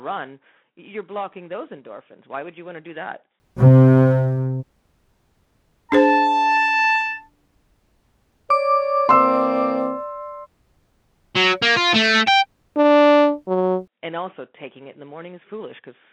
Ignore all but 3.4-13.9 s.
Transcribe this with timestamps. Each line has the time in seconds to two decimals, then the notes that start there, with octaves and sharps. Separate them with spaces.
3.58 C3
5.92 D4 G#4 C5 A5
8.50 C#5 D5 D6
9.09 E3 A#3 C4 C6 E6
11.35 F#3
11.62 A#3
11.77 F4
11.96 A3
12.28 G5
12.77 D4
13.48 F#3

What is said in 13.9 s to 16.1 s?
And also, taking it in the morning is foolish because